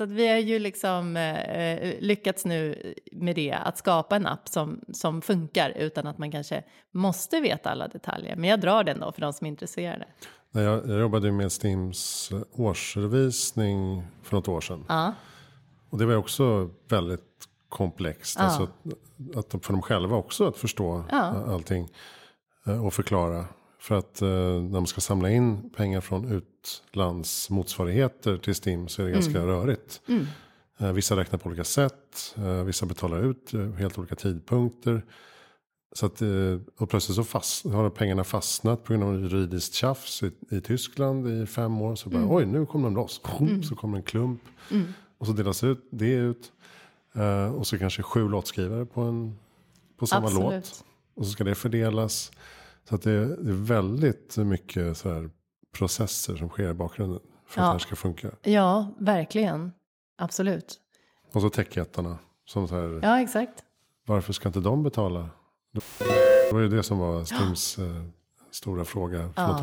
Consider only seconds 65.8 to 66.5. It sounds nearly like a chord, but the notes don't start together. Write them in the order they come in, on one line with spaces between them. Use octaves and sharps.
B4 F#4 E5 C5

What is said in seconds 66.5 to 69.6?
var ju det som var Stims ja. eh, stora fråga för ja. något